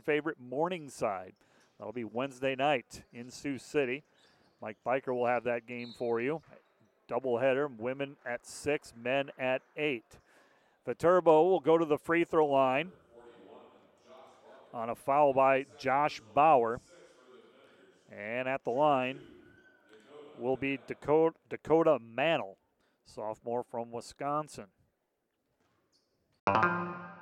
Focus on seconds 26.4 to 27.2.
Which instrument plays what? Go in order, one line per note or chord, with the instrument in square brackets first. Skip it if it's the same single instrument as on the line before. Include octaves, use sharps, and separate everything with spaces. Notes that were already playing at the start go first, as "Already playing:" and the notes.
[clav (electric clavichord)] G2
A2
F3